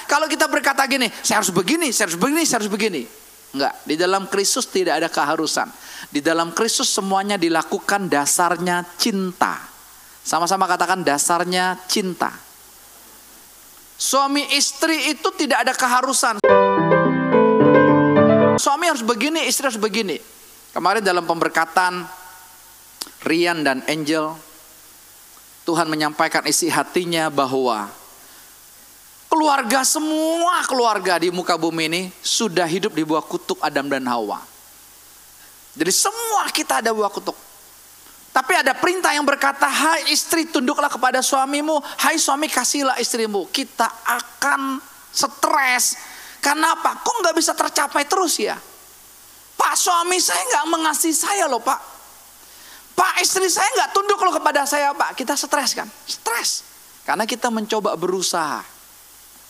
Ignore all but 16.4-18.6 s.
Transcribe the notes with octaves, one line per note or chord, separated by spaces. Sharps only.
C5
G3 B4 D5
E3
C5
C4
A3 B4
D3 B4
C5
D3
A2 D5
E5
B4 D5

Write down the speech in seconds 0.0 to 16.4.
Kalau kita berkata gini, saya harus begini, saya harus begini, saya harus begini. Enggak, di dalam Kristus tidak ada keharusan. Di dalam Kristus semuanya dilakukan dasarnya cinta. Sama-sama katakan dasarnya cinta. Suami istri itu tidak ada keharusan.